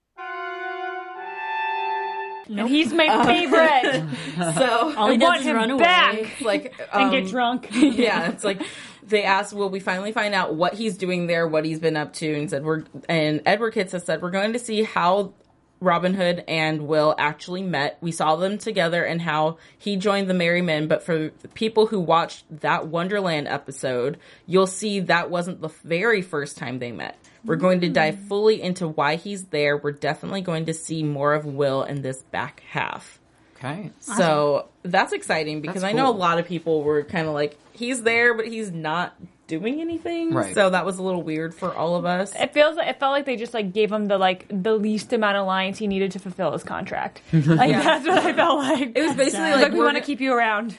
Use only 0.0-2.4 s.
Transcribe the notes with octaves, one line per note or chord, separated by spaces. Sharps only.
F4 F#4 F5 F#5
F#3 G4 G#5 A5